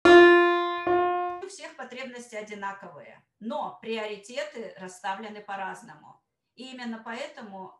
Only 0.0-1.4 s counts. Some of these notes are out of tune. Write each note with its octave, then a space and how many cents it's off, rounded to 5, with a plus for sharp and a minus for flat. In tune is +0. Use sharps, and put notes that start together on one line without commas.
F4 -5
F4 +30